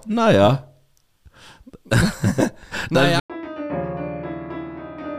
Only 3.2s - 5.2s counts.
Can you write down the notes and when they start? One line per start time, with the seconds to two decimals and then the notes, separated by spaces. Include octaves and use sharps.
3.30 E4
3.43 D#4
3.56 D4
3.70 D#2 C#3 F3 A#3 C#4
3.97 D4
4.23 E4
4.50 E4
4.77 D#4
4.98 D#4
5.04 D4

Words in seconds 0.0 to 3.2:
naja. Dann Naja.